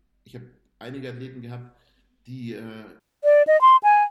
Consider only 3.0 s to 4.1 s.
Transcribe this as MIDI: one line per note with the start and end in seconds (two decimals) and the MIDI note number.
3.24 3.43 74
3.47 3.60 75
3.61 3.77 84
3.83 4.03 80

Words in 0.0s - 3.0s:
ich habe einige Athleten gehabt, die äh,